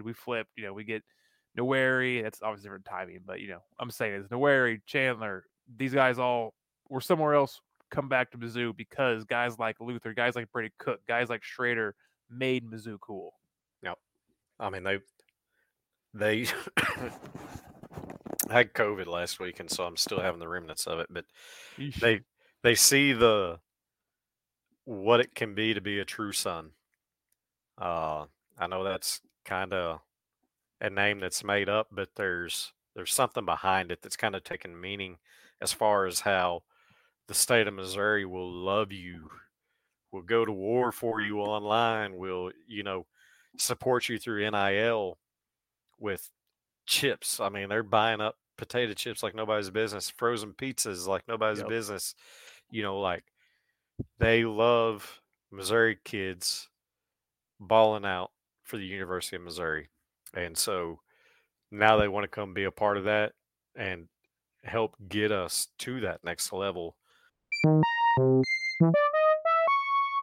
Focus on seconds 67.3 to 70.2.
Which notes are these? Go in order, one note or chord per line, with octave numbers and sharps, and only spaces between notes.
D7
D#3
A#5
C3
C7
E3
D5
D#5
E5
C#6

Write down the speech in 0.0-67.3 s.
We flipped you know we get Nwaneri. That's obviously different timing, but you know I'm saying it's Nwaneri, Chandler. These guys all were somewhere else. Come back to Mizzou because guys like Luther, guys like Brady Cook, guys like Schrader made Mizzou cool. Yep. I mean, they they had COVID last week, and so I'm still having the remnants of it. But they they see the what it can be to be a true son. Uh, I know that's kind of a name that's made up, but there's there's something behind it that's kind of taken meaning as far as how the state of Missouri will love you, will go to war for you online, will you know support you through NIL with chips. I mean, they're buying up potato chips like nobody's business, frozen pizzas like nobody's Yep. business. You know, like they love Missouri kids balling out for the University of Missouri. And so now they want to come be a part of that and help get us to that next level